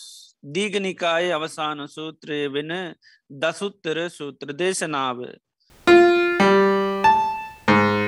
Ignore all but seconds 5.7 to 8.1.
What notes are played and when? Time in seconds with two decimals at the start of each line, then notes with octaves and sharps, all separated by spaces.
5.87 F4
6.40 G3
7.04 A5
7.68 G#2